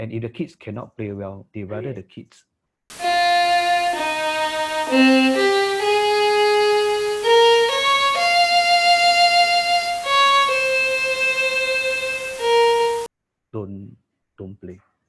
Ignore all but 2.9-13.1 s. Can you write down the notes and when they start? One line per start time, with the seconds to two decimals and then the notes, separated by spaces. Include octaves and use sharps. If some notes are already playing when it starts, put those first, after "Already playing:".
3.02 F4
3.96 D#4
4.89 C4
5.36 G4
5.83 G#4
7.23 A#4
7.71 C#5
8.17 F5
10.05 C#5
10.52 C5
12.40 A#4